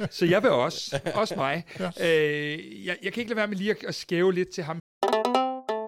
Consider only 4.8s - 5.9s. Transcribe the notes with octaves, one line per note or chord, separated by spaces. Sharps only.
G3
B3
A3
B3
C4
A3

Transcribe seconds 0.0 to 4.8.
Så jeg vil også. Også mig. Ja. Øh, jeg, jeg kan ikke lade være med lige at, at skæve lidt til ham